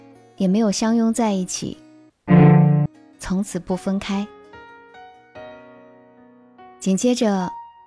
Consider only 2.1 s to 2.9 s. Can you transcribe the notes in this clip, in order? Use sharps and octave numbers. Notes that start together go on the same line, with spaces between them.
D3 F3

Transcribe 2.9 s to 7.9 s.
从此不分开。紧接着，